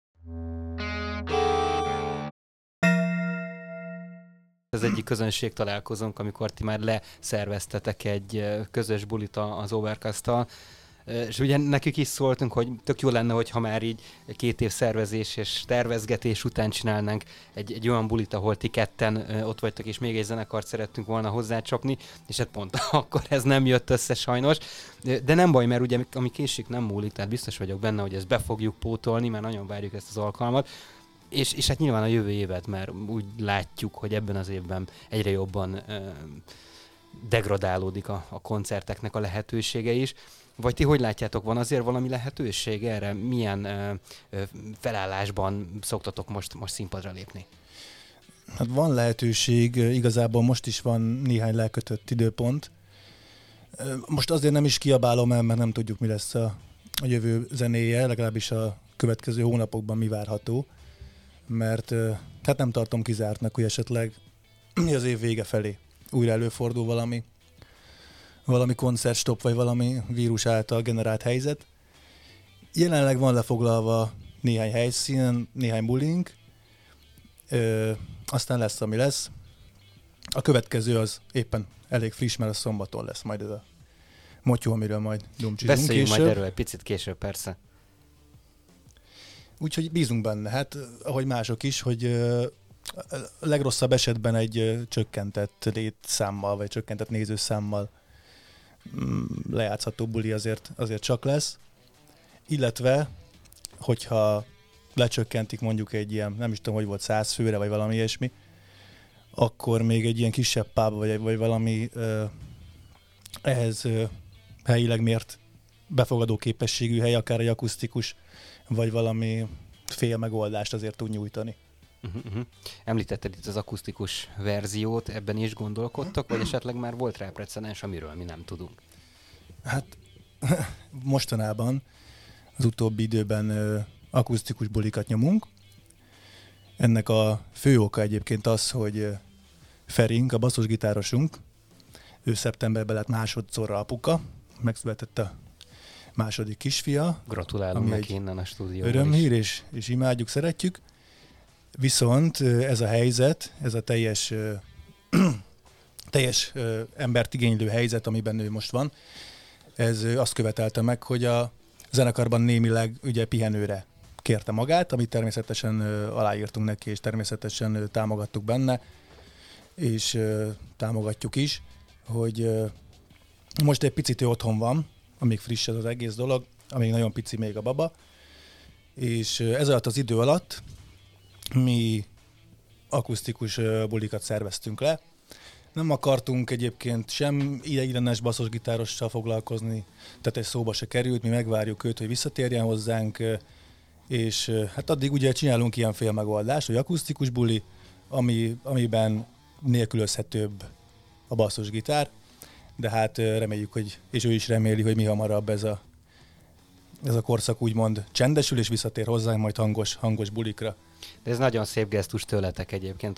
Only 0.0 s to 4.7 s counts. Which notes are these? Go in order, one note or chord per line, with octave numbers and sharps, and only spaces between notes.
E2
G#3
D#3 E4 G#4 A4 F#5 G5 D6
D2
F3 E5 F6 A#6 C7 E7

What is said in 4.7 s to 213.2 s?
az egyik közönség találkozónk, amikor ti már leszerveztetek egy közös bulit az overcast és ugye nekik is szóltunk, hogy tök jó lenne, hogyha már így két év szervezés és tervezgetés után csinálnánk egy, egy olyan bulit, ahol ti ketten ott vagytok, és még egy zenekart szerettünk volna hozzácsapni, és hát pont akkor ez nem jött össze sajnos. De nem baj, mert ugye ami késik nem múlik, tehát biztos vagyok benne, hogy ezt be fogjuk pótolni, mert nagyon várjuk ezt az alkalmat. És, és hát nyilván a jövő évet, mert úgy látjuk, hogy ebben az évben egyre jobban degradálódik a, a koncerteknek a lehetősége is. Vagy ti hogy látjátok, van azért valami lehetőség erre? Milyen ö, ö, felállásban szoktatok most, most színpadra lépni? Hát van lehetőség, igazából most is van néhány lekötött időpont. Most azért nem is kiabálom el, mert nem tudjuk, mi lesz a, a jövő zenéje, legalábbis a következő hónapokban mi várható, mert hát nem tartom kizártnak, hogy esetleg az év vége felé újra előfordul valami, valami koncertstop, vagy valami vírus által generált helyzet. Jelenleg van lefoglalva néhány helyszínen, néhány bullying, ö, aztán lesz, ami lesz. A következő az éppen elég friss, mert a szombaton lesz majd ez a motyó, amiről majd dumcsizunk Beszéljünk később. majd erről egy picit később, persze. Úgyhogy bízunk benne, hát ahogy mások is, hogy a legrosszabb esetben egy csökkentett létszámmal, vagy csökkentett nézőszámmal Mm, lejátszható buli azért, azért csak lesz. Illetve, hogyha lecsökkentik mondjuk egy ilyen, nem is tudom, hogy volt száz főre, vagy valami ilyesmi, akkor még egy ilyen kisebb pub, vagy, vagy valami uh, ehhez uh, helyileg mért befogadó képességű hely, akár egy akusztikus, vagy valami fél megoldást azért tud nyújtani. Uh-huh, uh-huh. Említetted itt az akusztikus verziót, ebben is gondolkodtok, vagy esetleg már volt rá precedens, amiről mi nem tudunk? Hát mostanában az utóbbi időben ö, akusztikus bulikat nyomunk. Ennek a fő oka egyébként az, hogy Ferink, a basszusgitárosunk, ő szeptemberben lett másodszorra apuka, megszületett a második kisfia. Gratulálunk neki innen a stúdióban Örömhír, és, és imádjuk, szeretjük. Viszont ez a helyzet, ez a teljes, teljes embert igénylő helyzet, amiben ő most van, ez azt követelte meg, hogy a zenekarban némileg ugye pihenőre kérte magát, amit természetesen aláírtunk neki, és természetesen támogattuk benne, és támogatjuk is, hogy most egy picit ő otthon van, amíg friss ez az egész dolog, amíg nagyon pici még a baba, És ez alatt az idő alatt mi akusztikus bulikat szerveztünk le. Nem akartunk egyébként sem ideiglenes basszusgitárossal foglalkozni, tehát ez szóba se került, mi megvárjuk őt, hogy visszatérjen hozzánk, és hát addig ugye csinálunk ilyen félmegoldást, hogy akusztikus buli, ami, amiben nélkülözhetőbb a basszusgitár, de hát reméljük, hogy, és ő is reméli, hogy mi hamarabb ez a, ez a korszak úgymond csendesül, és visszatér hozzánk majd hangos, hangos bulikra. De ez nagyon szép gesztus tőletek egyébként,